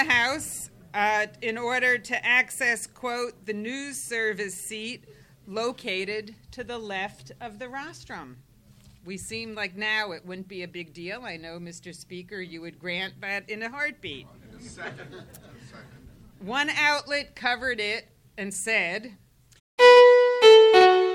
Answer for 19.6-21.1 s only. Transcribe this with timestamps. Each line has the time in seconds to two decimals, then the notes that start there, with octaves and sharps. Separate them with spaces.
19.79 B4
20.42 A4
20.73 F#4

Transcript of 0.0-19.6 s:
House uh, in order to access, quote, the news service seat located to the left of the rostrum. We seem like now it wouldn't be a big deal. I know, Mr. Speaker, you would grant that in a heartbeat. In a second. One outlet covered it and said,